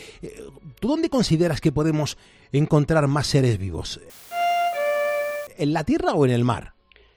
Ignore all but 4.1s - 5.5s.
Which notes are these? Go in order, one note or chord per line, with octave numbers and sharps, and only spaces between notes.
F5
D5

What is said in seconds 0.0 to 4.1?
Eh, ¿Tú dónde consideras que podemos encontrar más seres vivos?